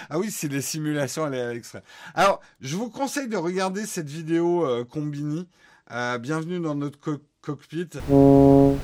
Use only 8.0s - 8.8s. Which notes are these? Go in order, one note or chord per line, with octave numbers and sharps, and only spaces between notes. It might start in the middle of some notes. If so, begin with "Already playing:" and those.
C#3